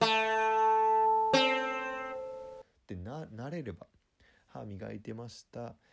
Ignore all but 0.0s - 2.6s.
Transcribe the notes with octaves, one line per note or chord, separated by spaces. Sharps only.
A3
C4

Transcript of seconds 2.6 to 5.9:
てななれれば歯磨いてました、